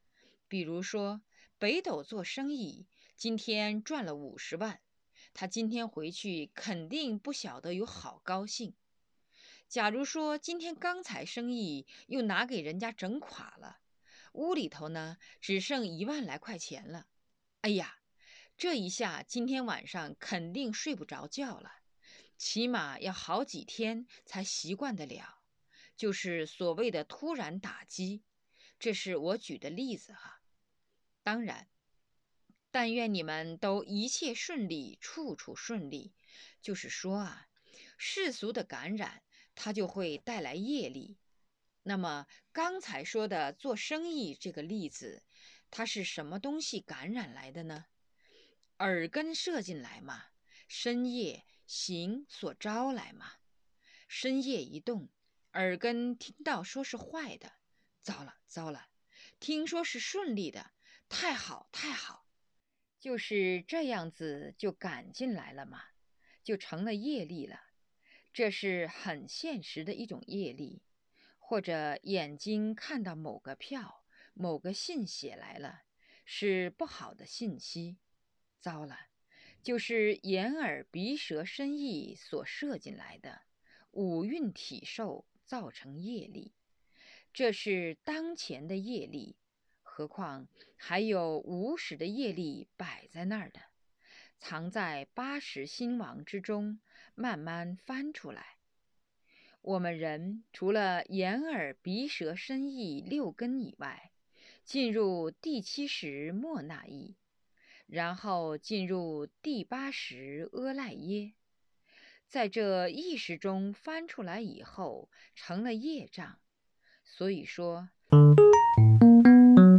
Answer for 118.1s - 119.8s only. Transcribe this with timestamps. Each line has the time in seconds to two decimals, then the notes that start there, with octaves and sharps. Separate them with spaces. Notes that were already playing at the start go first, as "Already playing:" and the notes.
118.13 D3
118.38 G#4
118.53 A#5
118.78 A2
119.02 A#3
119.25 B3
119.57 F#3